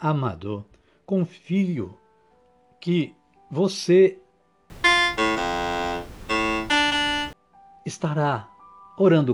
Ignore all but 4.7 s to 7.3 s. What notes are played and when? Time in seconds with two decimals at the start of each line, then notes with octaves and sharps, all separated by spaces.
4.84 F4
5.18 A2
5.36 F2
6.29 A2
6.70 D4
6.91 D4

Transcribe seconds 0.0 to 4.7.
amado, confio que você